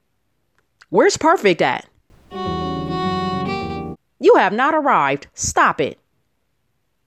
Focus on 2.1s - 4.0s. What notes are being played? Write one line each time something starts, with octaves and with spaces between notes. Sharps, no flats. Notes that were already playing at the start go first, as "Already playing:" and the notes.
G3 F#4
E2
C#4
D3
E3 F#4
F#2
G3
C#3
A#3 G4
E2
D4